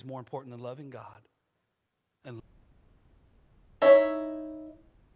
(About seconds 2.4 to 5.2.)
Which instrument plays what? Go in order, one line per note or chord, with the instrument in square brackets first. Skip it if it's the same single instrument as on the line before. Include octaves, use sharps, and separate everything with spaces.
[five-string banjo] D#4 E4 C#5 E5